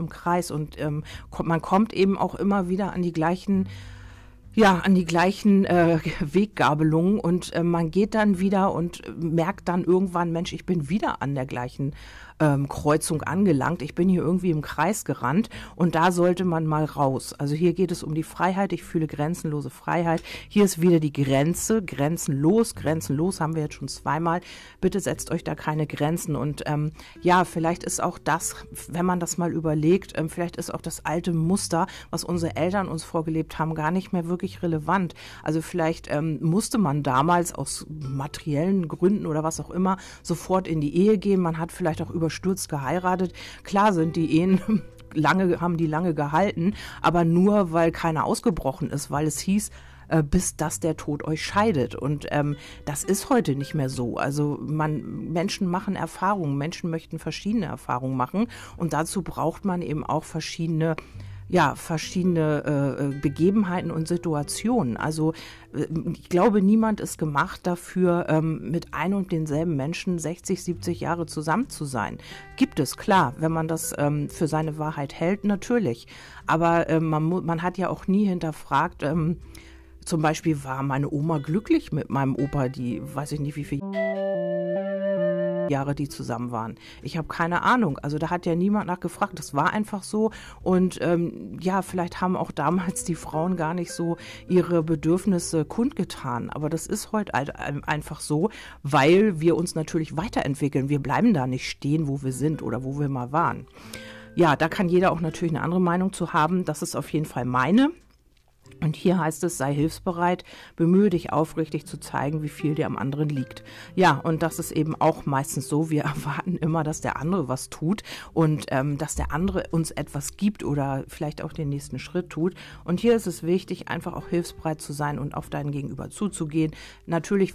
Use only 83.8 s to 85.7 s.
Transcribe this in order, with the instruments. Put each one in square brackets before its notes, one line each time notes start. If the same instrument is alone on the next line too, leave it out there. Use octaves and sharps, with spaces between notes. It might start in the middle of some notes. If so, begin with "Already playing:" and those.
Already playing: [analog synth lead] G3
[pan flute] E5
D5
[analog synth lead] F3
G3
F3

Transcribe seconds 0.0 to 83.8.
im Kreis und ähm, man kommt eben auch immer wieder an die gleichen ja, an die gleichen äh, Weggabelungen und äh, man geht dann wieder und merkt dann irgendwann, Mensch, ich bin wieder an der gleichen ähm, Kreuzung angelangt. Ich bin hier irgendwie im Kreis gerannt und da sollte man mal raus. Also hier geht es um die Freiheit. Ich fühle grenzenlose Freiheit. Hier ist wieder die Grenze. Grenzenlos, grenzenlos haben wir jetzt schon zweimal. Bitte setzt euch da keine Grenzen. Und ähm, ja, vielleicht ist auch das, wenn man das mal überlegt, ähm, vielleicht ist auch das alte Muster, was unsere Eltern uns vorgelebt haben, gar nicht mehr wirklich relevant. Also vielleicht ähm, musste man damals aus materiellen Gründen oder was auch immer sofort in die Ehe gehen. Man hat vielleicht auch über überstürzt geheiratet. Klar sind die Ehen lange, haben die lange gehalten, aber nur weil keiner ausgebrochen ist, weil es hieß, äh, bis dass der Tod euch scheidet. Und ähm, das ist heute nicht mehr so. Also man, Menschen machen Erfahrungen, Menschen möchten verschiedene Erfahrungen machen und dazu braucht man eben auch verschiedene ja, verschiedene äh, äh, Begebenheiten und Situationen. Also äh, ich glaube, niemand ist gemacht dafür, ähm, mit ein und denselben Menschen 60, 70 Jahre zusammen zu sein. Gibt es, klar, wenn man das ähm, für seine Wahrheit hält, natürlich. Aber äh, man, man hat ja auch nie hinterfragt, ähm, zum Beispiel war meine Oma glücklich mit meinem Opa, die weiß ich nicht, wie viele